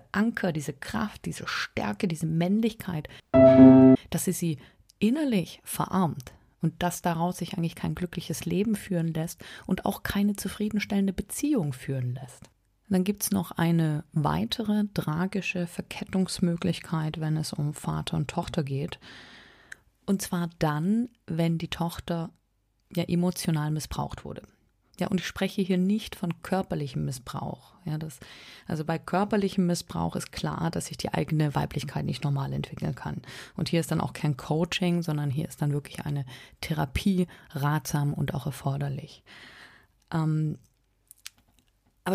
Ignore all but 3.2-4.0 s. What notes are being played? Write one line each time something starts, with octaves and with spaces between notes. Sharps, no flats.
C3 E5
C3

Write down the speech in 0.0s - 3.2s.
Anker, diese Kraft, diese Stärke, diese Männlichkeit,